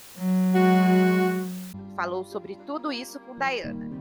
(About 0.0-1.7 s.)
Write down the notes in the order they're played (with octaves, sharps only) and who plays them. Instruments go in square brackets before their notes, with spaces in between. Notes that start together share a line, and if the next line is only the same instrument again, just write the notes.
[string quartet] F#3
[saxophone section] G#3 F#4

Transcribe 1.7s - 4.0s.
Falou sobre tudo isso com Diana,